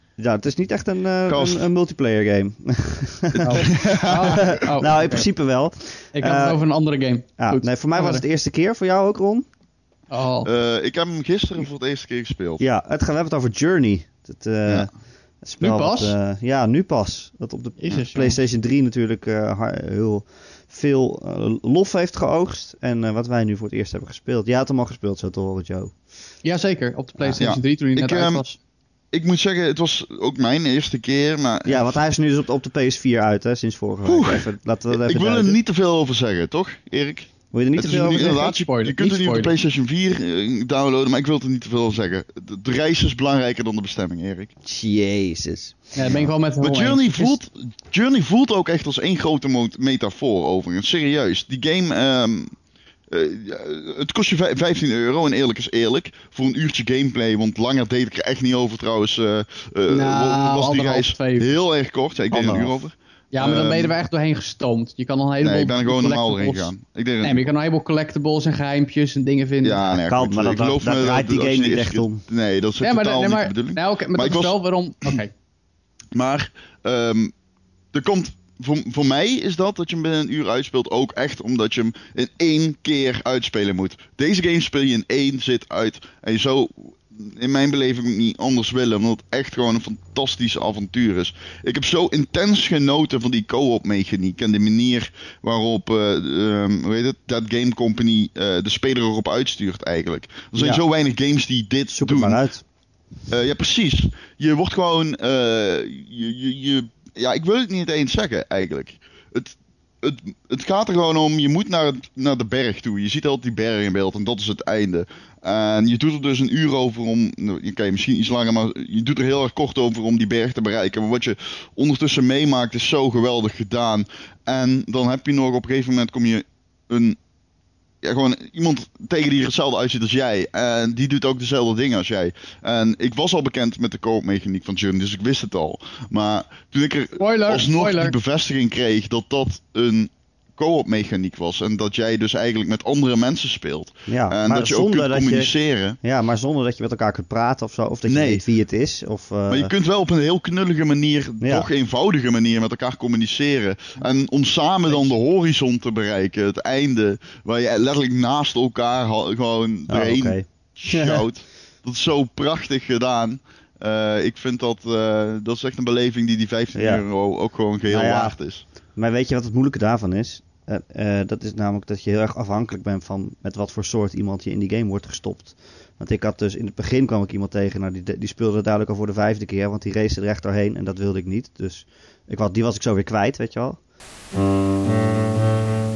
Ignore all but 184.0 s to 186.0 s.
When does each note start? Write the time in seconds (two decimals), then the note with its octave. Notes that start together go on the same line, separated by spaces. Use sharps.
184.33 G2
184.84 A2
185.35 A2